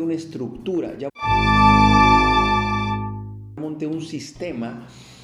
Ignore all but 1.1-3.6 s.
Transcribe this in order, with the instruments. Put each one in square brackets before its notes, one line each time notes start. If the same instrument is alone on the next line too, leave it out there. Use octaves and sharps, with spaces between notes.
[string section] G#1 A5 D6